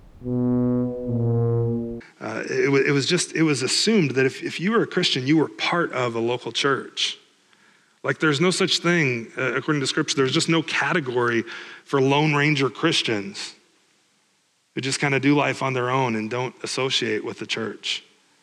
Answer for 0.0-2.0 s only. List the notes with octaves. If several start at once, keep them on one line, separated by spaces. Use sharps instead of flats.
B2
A#2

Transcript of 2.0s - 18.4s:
Uh, it, it, was just, it was assumed that if, if you were a Christian, you were part of a local church. Like there's no such thing, uh, according to scripture, there's just no category for Lone Ranger Christians who just kind of do life on their own and don't associate with the church.